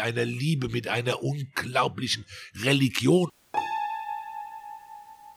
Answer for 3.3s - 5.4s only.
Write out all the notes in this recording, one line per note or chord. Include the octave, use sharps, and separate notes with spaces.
G#5 A5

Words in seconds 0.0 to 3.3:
einer Liebe, mit einer unglaublichen Religion